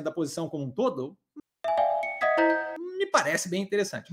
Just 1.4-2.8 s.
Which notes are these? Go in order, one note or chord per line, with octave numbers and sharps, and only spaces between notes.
E5 G#5
D5 E5 F5 G5 G#5
C#7
D#5 E5 F#5 D#6 G#6 B6
E4 C5 D#5 A#5 G6 B6
G6